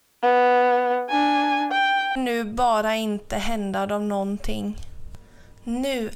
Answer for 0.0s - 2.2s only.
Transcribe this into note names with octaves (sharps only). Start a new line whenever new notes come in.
B3
D4 G#5
G5